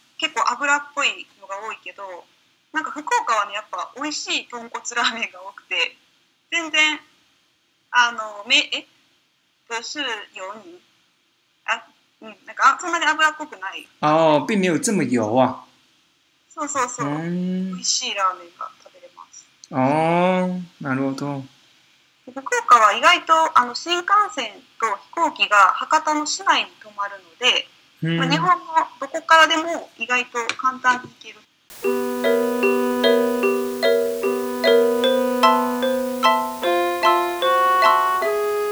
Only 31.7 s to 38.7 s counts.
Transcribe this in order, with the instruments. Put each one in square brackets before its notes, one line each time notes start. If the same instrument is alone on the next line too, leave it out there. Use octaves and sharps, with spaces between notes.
[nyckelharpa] B3 [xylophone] G4
[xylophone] A#4 C#5 E5
G4
A#4 C#5 E5
G4
A#4 C#5 E5
[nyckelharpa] B3 [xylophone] G4
[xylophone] A#4 C#5 E5
C5
E5 A5 C6 E6
C5
E5 A5 C6 E6
[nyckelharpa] F4 [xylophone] C5
[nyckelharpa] F4 [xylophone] E5 A5 C6 E6
[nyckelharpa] F#4 [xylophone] C5
[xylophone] E5 A5 C6 E6
[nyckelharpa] G#4 [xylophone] E5